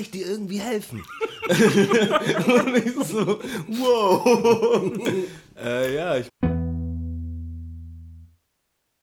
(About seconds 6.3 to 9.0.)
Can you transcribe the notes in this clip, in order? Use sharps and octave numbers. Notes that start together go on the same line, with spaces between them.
E2 E3 B3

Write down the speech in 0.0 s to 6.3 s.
ich dir irgendwie helfen? und ich so, wow. äh, ja, ich